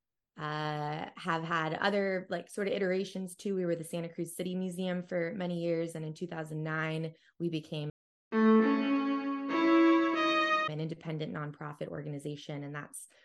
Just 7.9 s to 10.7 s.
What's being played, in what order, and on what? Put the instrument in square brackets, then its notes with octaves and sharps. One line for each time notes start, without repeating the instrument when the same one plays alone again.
[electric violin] A3
C#4
E4 C#5
D#5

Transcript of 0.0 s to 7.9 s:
Uh, have had other like sort of iterations too. We were the Santa Cruz City Museum for many years, and in 2009 we became